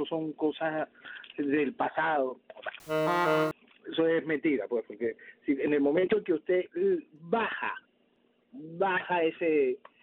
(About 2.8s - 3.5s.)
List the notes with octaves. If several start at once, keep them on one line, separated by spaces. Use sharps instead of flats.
D#3
F3
D#3